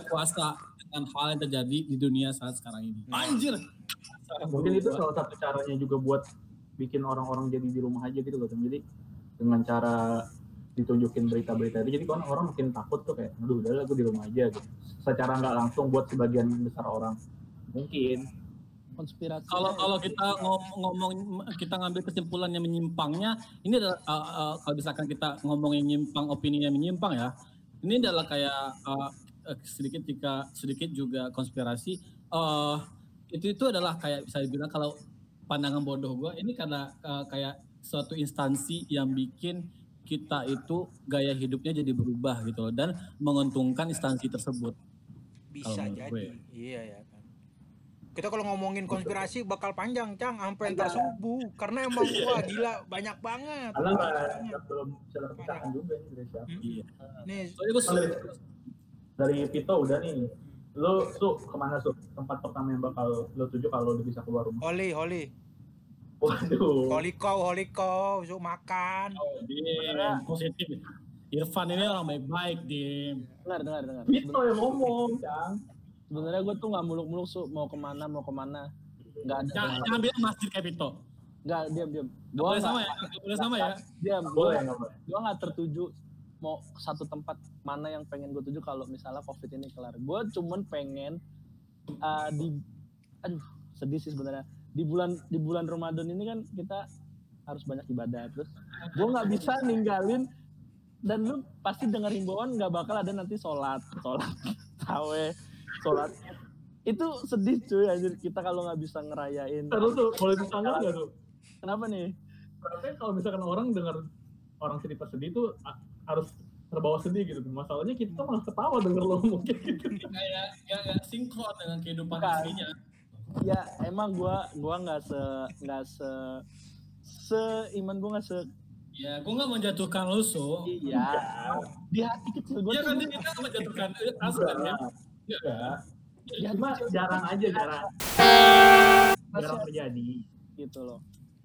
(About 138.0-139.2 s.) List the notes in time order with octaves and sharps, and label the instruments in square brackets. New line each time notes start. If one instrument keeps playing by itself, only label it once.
[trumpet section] A3 F#5 G5 [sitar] A#3 [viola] G4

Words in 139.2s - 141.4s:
jarang terjadi. gitu loh